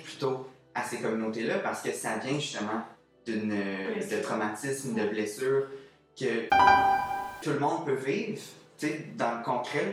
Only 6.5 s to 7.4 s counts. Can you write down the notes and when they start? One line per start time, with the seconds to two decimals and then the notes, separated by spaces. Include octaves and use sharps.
6.52 G5
6.59 B5
6.67 G5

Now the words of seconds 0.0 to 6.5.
plutôt à ces communautés-là parce que ça vient justement d'une de traumatisme, de blessures que